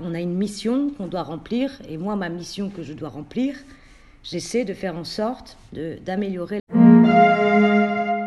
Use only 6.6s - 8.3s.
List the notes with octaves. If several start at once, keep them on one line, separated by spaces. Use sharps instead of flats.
F3 G#3 A#3
G#3 F5